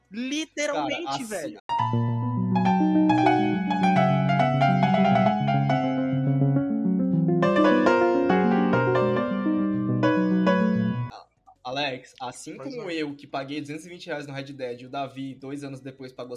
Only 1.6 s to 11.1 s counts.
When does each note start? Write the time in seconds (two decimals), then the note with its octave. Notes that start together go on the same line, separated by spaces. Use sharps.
1.69 A#5
1.79 A#2 A5 B5
1.93 A#2
2.08 A#2
2.23 B3
2.37 F#3
2.52 F#3 G#5
2.65 F#3 G5 A5
2.80 D#4
2.95 D#4
3.09 B2 G#5
3.18 G5
3.23 F#4 F#5 G#5
3.39 G#3
3.53 F#3
3.67 D4 G#5
3.81 F#3 G5
3.95 C#3 E5 F#5
4.10 C#3
4.25 C#3 F5
4.39 B3 E5 F#5
4.54 C#3
4.61 F5 G5
4.69 F#3
4.83 G3 F#5 G#5
4.94 G3 E5 F#5
5.04 F5 G5
5.12 B2 E5 F#5
5.26 G#3 F#5 G#5
5.40 C#3
5.48 F5 G5
5.54 C#3
5.69 C4 E5 F#5
5.84 C4
5.98 C4
6.13 C#3
6.27 C#3
6.41 C#3
6.56 C#4
6.70 A3
6.85 F#3
6.99 C4
7.13 E3
7.28 F4
7.42 G3 C5 D5
7.56 D#4 D5
7.64 B4 C#5
7.71 B3
7.86 F4 A#4 C5
8.01 F4
8.15 C#4
8.29 F#3 F#4 G#4
8.44 A#3
8.51 G4
8.58 D4
8.73 B2 A#4 C5
8.87 F#4
8.95 C5 D5
9.02 G#3
9.16 B3 C5 D5
9.31 G3
9.46 D#4
9.60 G3
9.74 B2
9.89 B2
10.03 D#4 B4 C#5
10.17 F#3
10.31 F#3
10.46 A3 B4 C#5
10.61 A3
10.75 A#2
10.90 B2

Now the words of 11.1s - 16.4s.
a- Alex, assim Pois como é. eu, que paguei 220 reais no Red Dead, e o Davi, dois anos depois, pagou